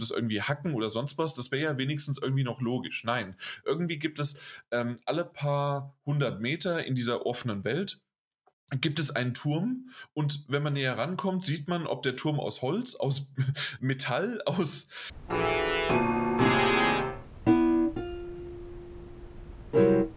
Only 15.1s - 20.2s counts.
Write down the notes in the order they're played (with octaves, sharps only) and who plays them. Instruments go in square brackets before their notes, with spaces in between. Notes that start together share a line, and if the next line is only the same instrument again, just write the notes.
[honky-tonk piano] A#1 [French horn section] E3 [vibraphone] F#4 G#4 A4
[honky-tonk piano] G#1 B2 D#7 [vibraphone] A#3 F4 A5
[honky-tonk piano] D#2 A2 C3 [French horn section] G3 G#3 G#4
[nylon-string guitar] B3 D4 E4
F4
C3 F#3 G3 E4 G#4 A#4